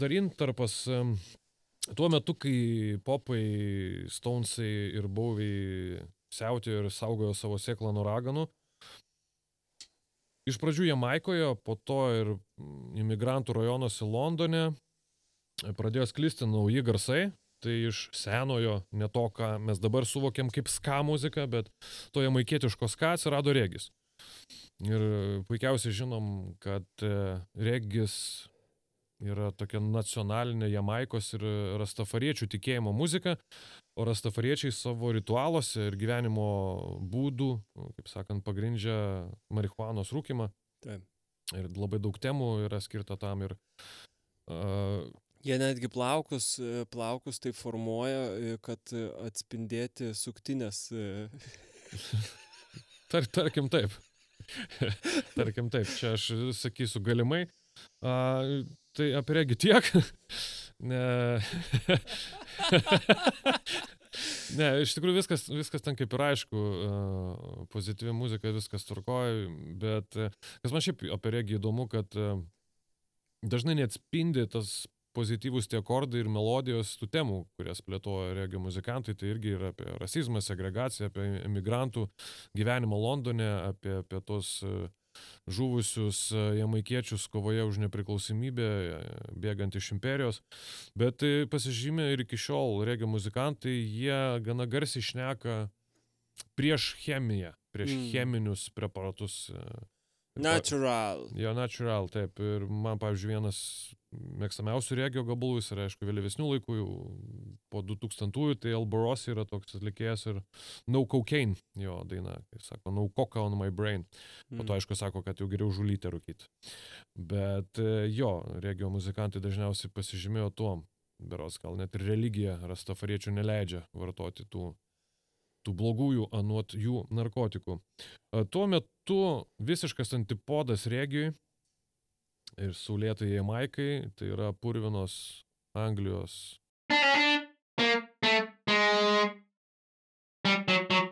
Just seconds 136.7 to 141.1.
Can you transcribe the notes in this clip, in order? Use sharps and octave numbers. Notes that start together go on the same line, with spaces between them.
D4
C#4
D4
A#3
A3
G#3
G3
F#3
F#3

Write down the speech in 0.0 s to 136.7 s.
dar intarpas. Tuo metu, kai popai, Stonesai ir Bauviai siautėjo ir saugojo savo sėklą nuo raganų, iš pradžių Jamaikoje, po to ir mm, imigrantų rajonuose Londone pradėjo sklisti nauji garsai. Tai iš senojo, ne to, ką mes dabar suvokiam kaip ska muzika, bet to jamaikietiško ska atsirado regis. Ir puikiausiai žinom, kad e, regis yra tokia nacionalinė Jamaikos ir rastafariečių tikėjimo muzika, o rastafariečiai savo ritualuose ir gyvenimo būdų, kaip sakant, pagrindžia marihuanos rūkimą. Taip. Ir labai daug temų yra skirta tam ir uh, Jie netgi plaukus, e, plaukus taip formuoja, e, kad atspindėti suktinės. tar, tarkim taip. tarkim taip, čia aš sakysiu galimai. Uh, tai apie regi tiek. ne. Ne, iš tikrųjų viskas, viskas ten kaip ir aišku, pozityvi muzika, viskas turkoja, bet kas man šiaip apie regį įdomu, kad dažnai neatspindi tas pozityvus tie akordai ir melodijos tų temų, kurias plėtoja regio muzikantai, tai irgi yra apie rasizmą, segregaciją, apie emigrantų gyvenimą Londone, apie, apie tos uh, žuvusius uh, jamaikiečius kovoje už nepriklausomybę, uh, bėgant iš imperijos. Bet pasižymė ir iki šiol regio muzikantai, jie gana garsiai šneka prieš chemiją, prieš Mm. cheminius preparatus. Natural. Jo, natural, taip. Ir man, pavyzdžiui, vienas mėgstamiausių regio gabalų, jis yra, aišku, vėlyvesnių laikų, jau po 2000-ųjų, tai Alboros yra toks atlikėjas ir No Cocaine, jo daina, kai sako, No Coca on my brain. Po to, aišku, sako, kad jau geriau žulytę rūkyti. Bet e, jo, regio muzikantai dažniausiai pasižymėjo tuo, beros gal net ir religija rastafariečių neleidžia vartoti tų, tų blogųjų anuot jų narkotikų. E, Tuo metu visiškas antipodas regijui ir saulėtai Jamaikai, tai yra purvinos Anglijos